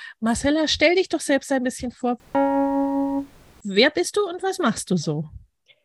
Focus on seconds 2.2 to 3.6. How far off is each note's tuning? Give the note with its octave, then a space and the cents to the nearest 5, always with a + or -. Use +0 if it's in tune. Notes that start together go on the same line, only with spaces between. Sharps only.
C#4 +0 A#5 +15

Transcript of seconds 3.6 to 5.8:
Wer bist du und was machst du so?